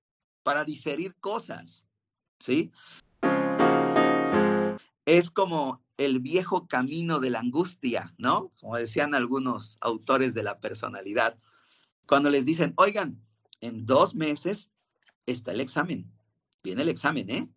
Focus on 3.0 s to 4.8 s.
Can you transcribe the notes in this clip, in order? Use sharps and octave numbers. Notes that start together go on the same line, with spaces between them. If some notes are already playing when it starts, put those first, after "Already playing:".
C#3 F3 G#3 C4 F4
C#3 F3 A#3 D#4 F#4
C#3 F3 A#3 D#4 F#4
G#2 F3 G#3 C4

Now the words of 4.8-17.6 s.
Es como el viejo camino de la angustia, ¿no? Como decían algunos autores de la personalidad, cuando les dicen, oigan, en dos meses está el examen, viene el examen, ¿eh?